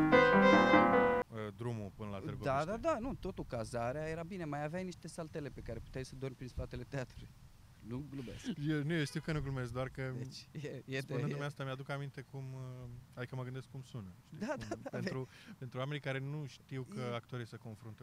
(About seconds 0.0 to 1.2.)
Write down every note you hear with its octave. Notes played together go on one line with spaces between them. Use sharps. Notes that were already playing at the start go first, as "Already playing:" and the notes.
Already playing: D#3
B3 C5
G3
C5
A#2
A#2
B3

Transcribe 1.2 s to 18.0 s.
drumul până la Târgoviște. da, da, da, nu, totul, cazarea era bine, mai aveai niște saltele pe care puteai să dormi prin spatele teatrului. Nu glumesc. Eu, nu, eu știu că nu glumesc, doar că Deci, e, e spunându-mi de, asta mi-aduc aminte cum, uh, adică mă gândesc cum sună. știi? Da, cum, da, da, Pentru, pentru oamenii care nu știu că E- actorii se confruntă